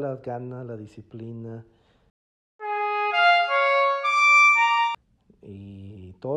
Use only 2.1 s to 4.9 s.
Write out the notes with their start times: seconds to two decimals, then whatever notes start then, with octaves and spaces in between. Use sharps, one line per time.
2.62 G#4
3.13 F5
3.50 C#5
4.05 D6
4.56 A#5